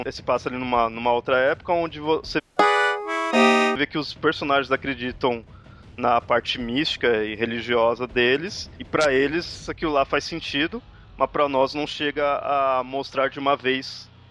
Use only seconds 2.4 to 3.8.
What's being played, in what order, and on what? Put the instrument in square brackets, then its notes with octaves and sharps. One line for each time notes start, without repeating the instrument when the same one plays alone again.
[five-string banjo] G#4 [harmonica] B4 D5 F#5
[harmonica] E4 C#6
[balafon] A#3 C5 E5 [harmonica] D#4 [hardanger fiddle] G4 D#6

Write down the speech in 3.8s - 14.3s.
vê que os personagens acreditam na parte mística e religiosa deles, e para eles aquilo lá faz sentido, mas para nós não chega a mostrar de uma vez